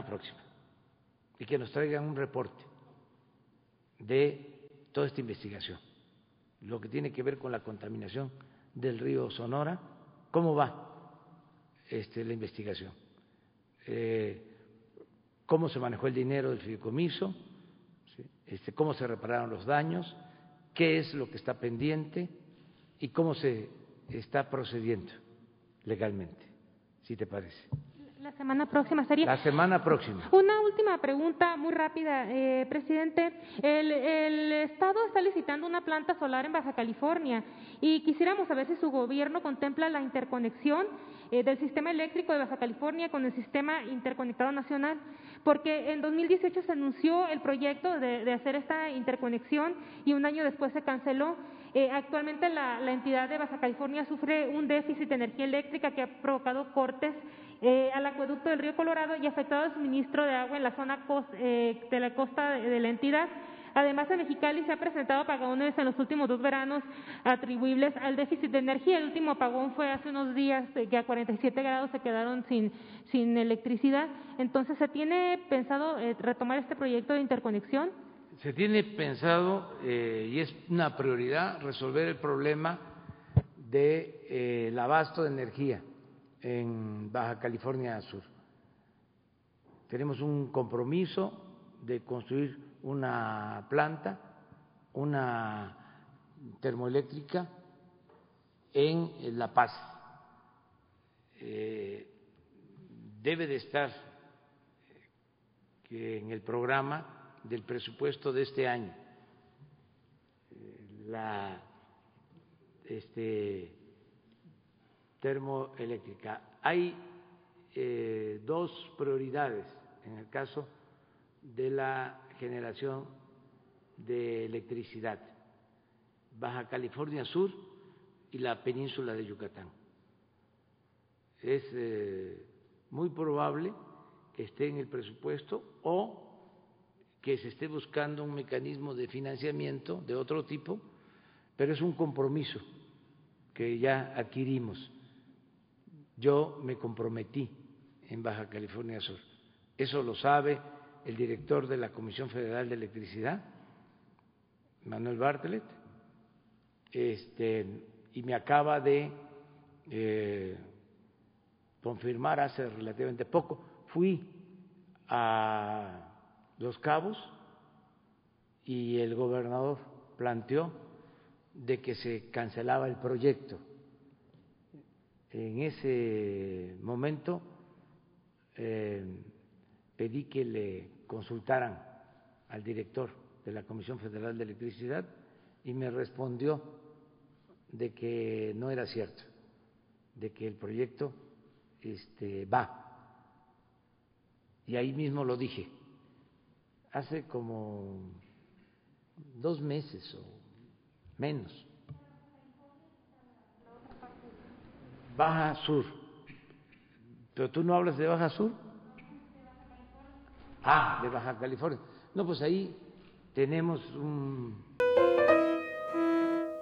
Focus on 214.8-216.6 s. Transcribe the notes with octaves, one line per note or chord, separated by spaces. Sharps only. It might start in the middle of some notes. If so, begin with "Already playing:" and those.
Already playing: B4
F4 C5
D5
E4 D#5
E4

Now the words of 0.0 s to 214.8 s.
próxima y que nos traigan un reporte de toda esta investigación, lo que tiene que ver con la contaminación del río Sonora, cómo va este, la investigación eh, cómo se manejó el dinero del fideicomiso, este, cómo se repararon los daños, qué es lo que está pendiente y cómo se está procediendo legalmente, si te parece. La semana próxima sería. La semana próxima. Una última pregunta muy rápida, eh, presidente. El, el, Estado está licitando una planta solar en Baja California y quisiéramos saber si su gobierno contempla la interconexión eh, del sistema eléctrico de Baja California con el sistema interconectado nacional, porque en 2018 se anunció el proyecto de, hacer esta interconexión y un año después se canceló. Eh, actualmente la, entidad de Baja California sufre un déficit de energía eléctrica que ha provocado cortes eh, al acueducto del río Colorado y afectado el suministro de agua en la zona eh, de la costa de, la entidad. Además, en Mexicali se ha presentado apagones en los últimos dos veranos atribuibles al déficit de energía. El último apagón fue hace unos días que a 47 grados se quedaron sin, sin electricidad. Entonces, ¿se tiene pensado eh, retomar este proyecto de interconexión? Se tiene pensado eh, y es una prioridad resolver el problema del de, eh, abasto de energía en Baja California Sur. Tenemos un compromiso de construir una planta, una termoeléctrica en La Paz. Eh, debe de estar que en el programa del presupuesto de este año eh, la este, termoeléctrica. Hay eh, dos prioridades en el caso de la generación de electricidad, Baja California Sur y la península de Yucatán. Es eh, muy probable que esté en el presupuesto o que se esté buscando un mecanismo de financiamiento de otro tipo, pero es un compromiso que ya adquirimos. Yo me comprometí en Baja California Sur. Eso lo sabe el director de la Comisión Federal de Electricidad, Manuel Bartlett, este, y me acaba de eh, confirmar hace relativamente poco. Fui a Los Cabos y el gobernador planteó de que se cancelaba el proyecto. En ese momento eh, pedí que le consultaran al director de la Comisión Federal de Electricidad y me respondió de que no era cierto, de que el proyecto este, va. Y ahí mismo lo dije, hace como dos meses o menos. Baja Sur. Pero tú no hablas de Baja Sur. Ah, de Baja California. No, pues ahí tenemos un